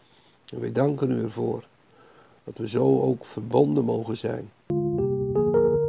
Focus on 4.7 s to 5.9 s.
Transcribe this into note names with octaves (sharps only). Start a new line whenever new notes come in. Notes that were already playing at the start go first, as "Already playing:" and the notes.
Already playing: D3 G#3 F4
C3 G3 A#3 G4
D3 F3 A#3 G#4
A#4
D3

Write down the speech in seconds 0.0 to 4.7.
En wij danken u ervoor dat we zo ook verbonden mogen zijn